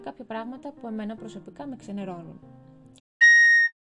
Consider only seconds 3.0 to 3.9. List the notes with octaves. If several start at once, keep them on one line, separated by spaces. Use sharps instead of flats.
A#6